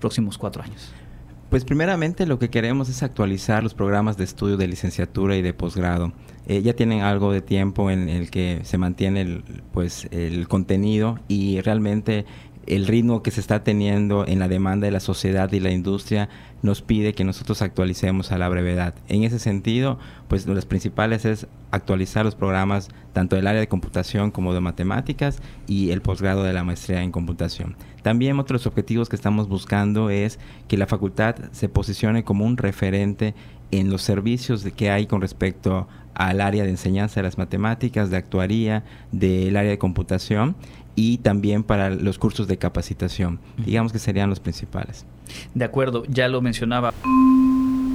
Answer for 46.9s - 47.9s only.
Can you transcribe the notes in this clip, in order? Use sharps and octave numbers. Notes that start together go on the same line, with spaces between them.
C4